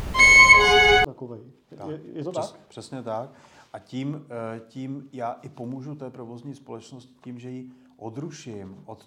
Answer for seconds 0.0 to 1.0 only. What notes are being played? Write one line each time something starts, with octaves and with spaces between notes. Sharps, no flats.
C6 C#7
G#4 F#5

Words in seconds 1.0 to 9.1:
takový. Je, je to Přes, tak? Přesně tak. A tím, eh, tím já i pomůžu té provozní společnosti tím, že ji odruším od